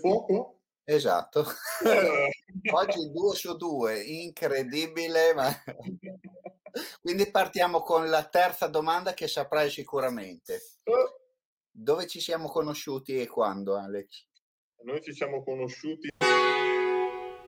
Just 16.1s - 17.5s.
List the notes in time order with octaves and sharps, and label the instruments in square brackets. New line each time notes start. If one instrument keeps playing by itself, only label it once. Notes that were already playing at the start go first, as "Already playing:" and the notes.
[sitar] B3 F#4 G#4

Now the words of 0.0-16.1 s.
fuoco? esatto Eh. oggi due su due incredibile ma quindi partiamo con la terza domanda che saprai sicuramente dove ci siamo conosciuti e quando Alex? Noi ci siamo conosciuti